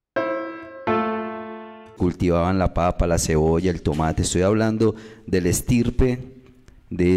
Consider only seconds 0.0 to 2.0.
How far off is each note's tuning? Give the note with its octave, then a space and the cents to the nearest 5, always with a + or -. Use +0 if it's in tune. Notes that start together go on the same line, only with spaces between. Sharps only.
E4 +0 C5 +35
A3 +0 F4 +0 A4 +0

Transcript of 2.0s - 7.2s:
cultivaban la papa, la cebolla, el tomate. Estoy hablando del estirpe de